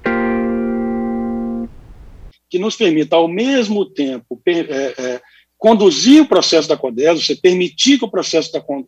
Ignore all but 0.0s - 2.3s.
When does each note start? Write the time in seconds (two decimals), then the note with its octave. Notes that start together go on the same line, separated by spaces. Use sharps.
0.06 A#3 F4 G4 A#4 C5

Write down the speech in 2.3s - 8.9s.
que nos permita, ao mesmo tempo, é, conduzir o processo da CODES, você permitir que o processo da,